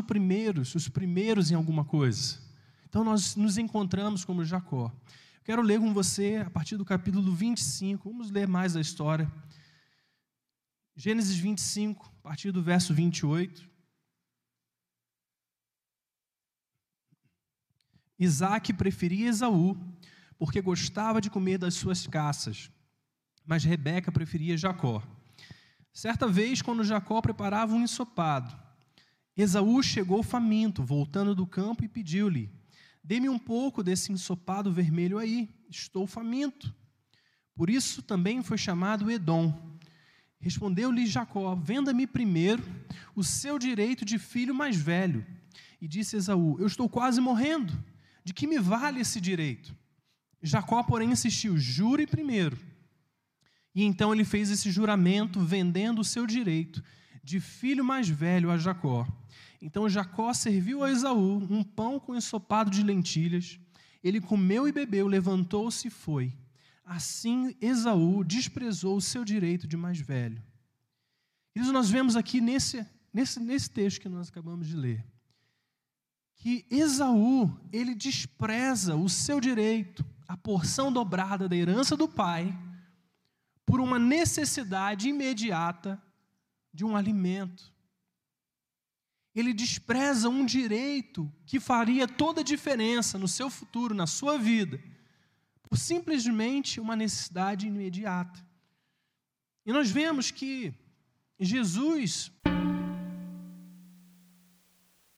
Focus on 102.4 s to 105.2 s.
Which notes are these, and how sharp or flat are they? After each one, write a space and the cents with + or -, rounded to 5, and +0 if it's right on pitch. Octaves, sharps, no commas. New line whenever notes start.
F3 +45 D4 -25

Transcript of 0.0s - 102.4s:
primeiros, os primeiros em alguma coisa. Então nós nos encontramos como Jacó. Quero ler com você a partir do capítulo 25. Vamos ler mais a história. Gênesis 25, a partir do verso 28. Isaac preferia Esaú, porque gostava de comer das suas caças mas Rebeca preferia Jacó. Certa vez, quando Jacó preparava um ensopado, Esaú chegou faminto, voltando do campo, e pediu-lhe: Dê-me um pouco desse ensopado vermelho aí, estou faminto. Por isso também foi chamado Edom. Respondeu-lhe Jacó: Venda-me primeiro o seu direito de filho mais velho. E disse Esaú: Eu estou quase morrendo. De que me vale esse direito? Jacó, porém, insistiu: Jure primeiro. E então ele fez esse juramento, vendendo o seu direito de filho mais velho a Jacó. Então Jacó serviu a Esaú um pão com ensopado de lentilhas. Ele comeu e bebeu, levantou-se e foi. Assim Esaú desprezou o seu direito de mais velho. Isso nós vemos aqui nesse, nesse, nesse texto que nós acabamos de ler. Que Esaú, ele despreza o seu direito, a porção dobrada da herança do pai, por uma necessidade imediata de um alimento. Ele despreza um direito que faria toda a diferença no seu futuro, na sua vida, por simplesmente uma necessidade imediata. E nós vemos que Jesus,